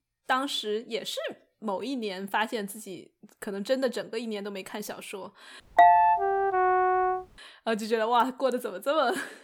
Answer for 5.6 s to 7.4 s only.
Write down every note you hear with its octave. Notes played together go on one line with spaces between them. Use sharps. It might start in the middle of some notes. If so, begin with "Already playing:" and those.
F5 A5
G4
F#4